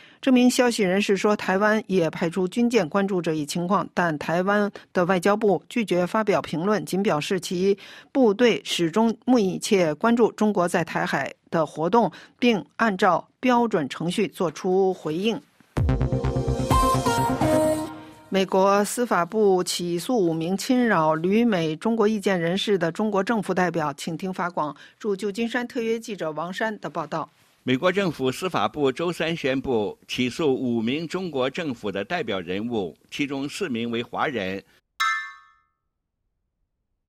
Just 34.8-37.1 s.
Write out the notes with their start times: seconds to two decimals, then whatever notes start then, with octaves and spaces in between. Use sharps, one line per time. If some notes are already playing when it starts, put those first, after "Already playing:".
35.00 C#6 D#6 E6 G6 A6 C7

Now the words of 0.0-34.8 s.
这名消息人士说，台湾也派出军舰关注这一情况，但台湾的外交部拒绝发表评论，仅表示其部队始终密切关注中国在台海的活动，并按照标准程序作出回应。美国司法部起诉五名侵扰旅美中国意见人士的中国政府代表，请听法广驻旧金山特约记者王山的报道。美国政府司法部周三宣布起诉五名中国政府的代表人物，其中四名为华人，